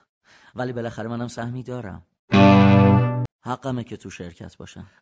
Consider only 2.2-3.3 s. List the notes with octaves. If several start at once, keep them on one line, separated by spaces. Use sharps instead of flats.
G2 B2 G3 B3 D4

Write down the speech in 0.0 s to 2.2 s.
ولی بالاخره منم سهمی دارم.